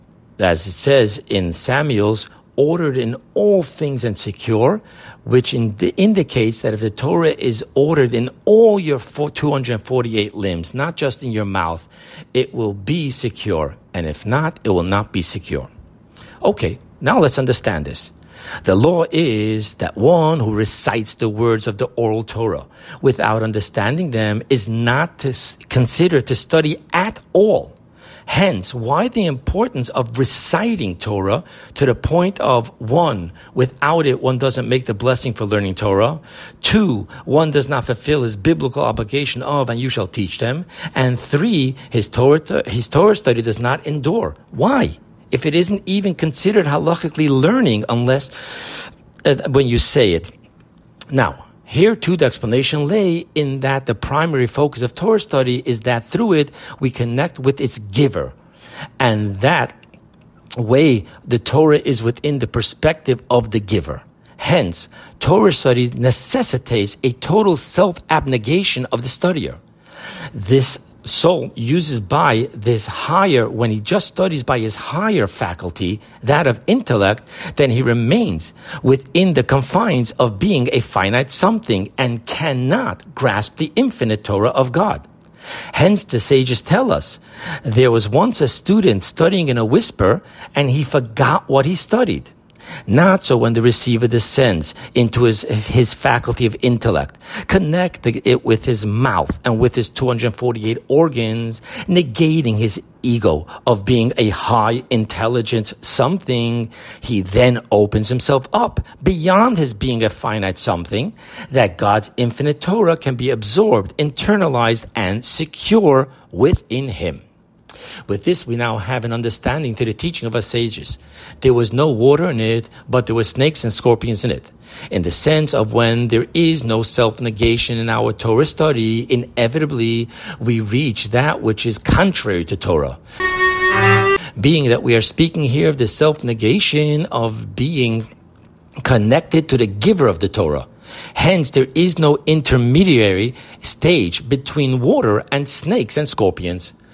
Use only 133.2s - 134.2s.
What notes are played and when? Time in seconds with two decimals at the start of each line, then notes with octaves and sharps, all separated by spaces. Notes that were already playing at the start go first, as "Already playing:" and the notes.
Already playing: F#4
133.70 A2 G3 G4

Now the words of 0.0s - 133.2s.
as it says in Samuel's, ordered in all things and secure, which indicates that if the Torah is ordered in all your 248 limbs, not just in your mouth, it will be secure. And if not, it will not be secure. Okay, now let's understand this. The law is that one who recites the words of the oral Torah without understanding them is not to consider to study at all Hence, why the importance of reciting Torah to the point of one, without it, one doesn't make the blessing for learning Torah. Two, one does not fulfill his biblical obligation of, and you shall teach them. And three, his Torah, his Torah study does not endure. Why? If it isn't even considered halachically learning unless, uh, when you say it. Now, here too, the explanation lay in that the primary focus of Torah study is that through it we connect with its giver. And that way the Torah is within the perspective of the giver. Hence, Torah study necessitates a total self-abnegation of the studier. This soul uses by this higher, when he just studies by his higher faculty, that of intellect, then he remains within the confines of being a finite something and cannot grasp the infinite Torah of God. Hence, the sages tell us there was once a student studying in a whisper and he forgot what he studied. Not so when the receiver descends into his, his faculty of intellect, connecting it with his mouth and with his 248 organs, negating his ego of being a high intelligence something, he then opens himself up beyond his being a finite something that God's infinite Torah can be absorbed, internalized, and secure within him. With this, we now have an understanding to the teaching of our sages. There was no water in it, but there were snakes and scorpions in it. In the sense of when there is no self-negation in our Torah study, inevitably we reach that which is contrary to Torah.